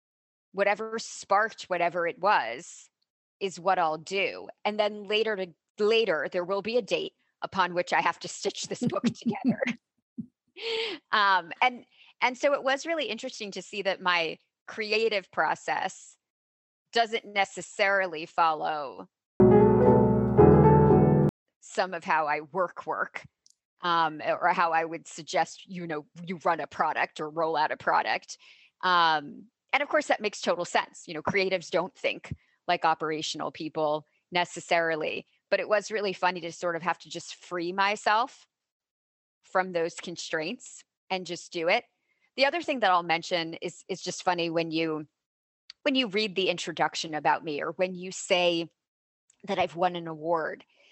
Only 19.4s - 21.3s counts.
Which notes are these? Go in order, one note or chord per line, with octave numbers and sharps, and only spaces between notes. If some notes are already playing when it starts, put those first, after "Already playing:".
Already playing: C#2 B2 F#3
G#4
A4
B4
C#2 B2 F#3 A4
E1 E2 D3 F#3 G#4
G#4
A4
E1 E2 D3 F#3